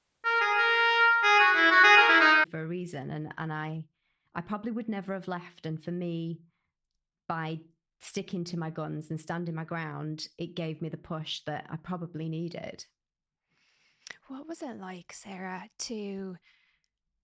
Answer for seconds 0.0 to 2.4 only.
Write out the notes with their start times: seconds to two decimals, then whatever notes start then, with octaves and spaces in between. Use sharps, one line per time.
0.25 A#4
0.41 G#4
0.58 A#4
1.23 G#4
1.39 F#4
1.56 E4
1.71 F#4
1.83 G#4
1.97 A#4
2.09 E4
2.21 D#4